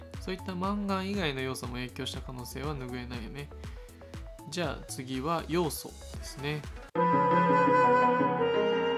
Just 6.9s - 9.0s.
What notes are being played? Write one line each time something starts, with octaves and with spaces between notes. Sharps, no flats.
F3 B4
C#3
F3
C#3
C#3
B3
B3
C#3
F2 A#4
G#3
F2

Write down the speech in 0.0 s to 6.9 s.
そういったマンガン以外の要素も影響した可能性は拭えないよね。じゃあ次は要素ですね。